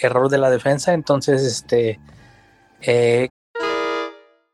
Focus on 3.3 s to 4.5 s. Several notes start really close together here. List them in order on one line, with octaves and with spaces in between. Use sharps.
A#4 E4 G#4 D5